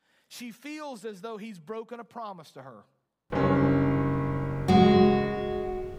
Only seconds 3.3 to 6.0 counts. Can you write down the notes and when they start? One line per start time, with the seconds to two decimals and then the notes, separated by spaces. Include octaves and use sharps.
3.32 F#1 G2 C#4
4.68 G#3 F#4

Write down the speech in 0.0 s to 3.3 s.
she feels as though he's broken a promise to her.